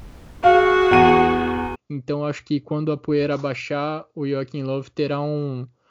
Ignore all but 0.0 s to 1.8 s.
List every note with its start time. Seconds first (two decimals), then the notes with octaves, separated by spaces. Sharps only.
0.44 F#4 G#4 F5
0.91 E2 F#5 D#7